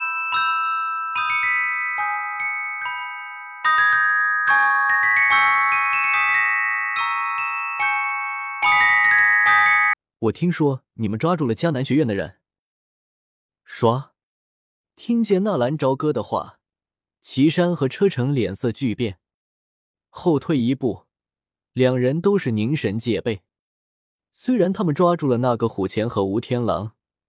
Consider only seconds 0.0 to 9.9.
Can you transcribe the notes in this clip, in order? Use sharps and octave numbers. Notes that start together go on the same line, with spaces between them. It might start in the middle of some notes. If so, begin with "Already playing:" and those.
Already playing: B5 E6 G6 E7
B5 E6 G6
B5 D#6 G6 D#7
C#7
B6
G#5 D#6 G6
C#7
B5 G6
B5 D#6 G6 A#6
G#6
G6
G#5 C#6 G6 G#6
A#6
B6
C#7
G#5 C#6 E6 G6 C#7
D#7
E7
C#7
G#5 D#6 G6 B6
B6
A#6
A#5 C#6 E6 D#7
E7
G#5 C#6 G6 C#7
G#5 B5 D#6 C#7
B6
A#6
B6
A#6
G#6
A#6
G#5 D#6 G6 B6
C#7